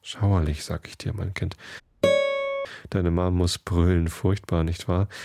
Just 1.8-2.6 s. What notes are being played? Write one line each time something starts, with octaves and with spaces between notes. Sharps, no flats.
C#5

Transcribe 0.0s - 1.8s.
Schauerlich, sag ich dir, mein Kind.